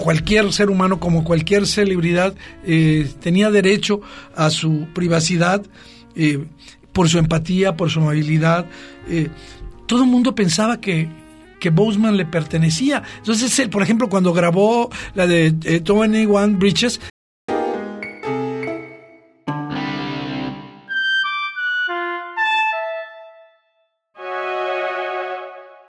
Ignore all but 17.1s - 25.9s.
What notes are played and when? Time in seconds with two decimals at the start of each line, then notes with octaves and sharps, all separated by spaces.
17.48 A#3 B3 D#4 F4 G4 G#4
17.73 G#3
18.03 C#7
18.23 C3 G#4 A4
18.63 E4 C#7
19.48 D3
19.71 C2 G3
20.90 G6
21.25 D6
21.57 F#6
21.89 F4
22.38 A5
22.73 E5
24.18 F#4 C#5 D#5 E5 F#5 G#5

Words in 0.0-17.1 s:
cualquier ser humano, como cualquier celebridad, eh, tenía derecho a su privacidad, eh, por su empatía, por su amabilidad, eh, todo el mundo pensaba que, que Boseman le pertenecía. Entonces, él, por ejemplo, cuando grabó la de eh, 21 Bridges,